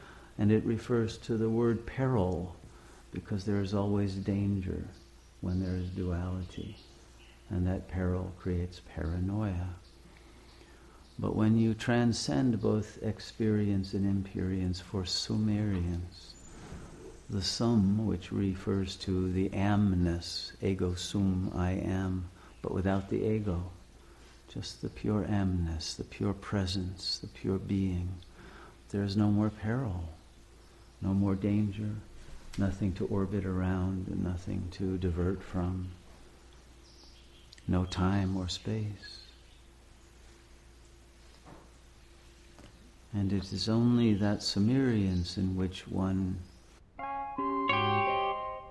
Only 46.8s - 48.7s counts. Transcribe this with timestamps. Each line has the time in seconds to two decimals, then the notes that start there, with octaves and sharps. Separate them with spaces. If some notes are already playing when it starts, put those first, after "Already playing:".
46.99 C#4 F5 G#5
47.38 C#4 G4 C6
47.69 G#2 F#4 G4 C#5
48.07 C5 D#5